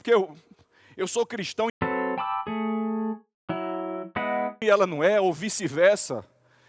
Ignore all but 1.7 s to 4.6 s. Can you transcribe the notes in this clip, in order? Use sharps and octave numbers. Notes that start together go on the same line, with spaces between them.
F#3 C4 A4 B4
G5 A5 B5 D6 E6
A3 G#4
F#3 E4
G#3 B3 E4 D#5 F#5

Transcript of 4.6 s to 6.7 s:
e ela não é, ou vice-versa,